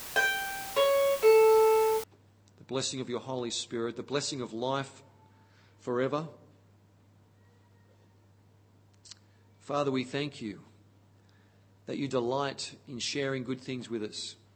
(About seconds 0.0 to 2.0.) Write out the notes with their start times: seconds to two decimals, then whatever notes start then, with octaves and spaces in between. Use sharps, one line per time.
0.16 G5
0.76 C#5
1.23 A4